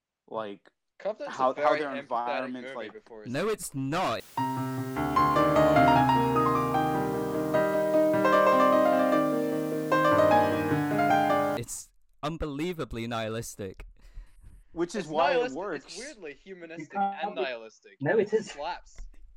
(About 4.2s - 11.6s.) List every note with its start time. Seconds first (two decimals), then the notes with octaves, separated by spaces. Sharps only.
4.37 C3 A#5
4.57 C3
4.77 C3
4.96 D2
5.16 D2 C6
5.36 D#3 D5
5.55 D2 D#5
5.76 C3 F5
5.88 A#5
5.96 C3 G#5
6.09 A#5
6.15 A#3
6.35 D#3 D#6
6.46 C6
6.54 D#3 D6
6.74 D#3 G5
6.94 G3
7.14 D#3
7.34 D#3
7.54 G3 D#5
7.74 D#4
7.94 D#4
8.14 G3
8.25 C5
8.32 D#4 D5
8.46 C5
8.52 C4
8.60 D5
8.72 D#4 D#5
8.85 F5
8.92 C4
8.99 D5
9.12 D#3 D5
9.32 A#3
9.52 D#3
9.72 D#3
9.92 D#3 C5
10.04 D5
10.11 G2
10.18 D#5
10.31 A#3 G#5
10.51 D#3
10.71 D3
10.91 G#3
10.98 F5
11.10 G#3 G5
11.30 G#3 D5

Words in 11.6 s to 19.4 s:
It's unbelievably nihilistic. which is It's why it works. It's weirdly humanistic and nihilistic. No, it is. slaps.